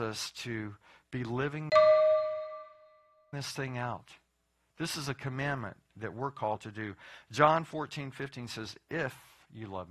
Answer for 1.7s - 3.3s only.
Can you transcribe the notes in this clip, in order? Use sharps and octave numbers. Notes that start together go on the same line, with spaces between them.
D#5 D6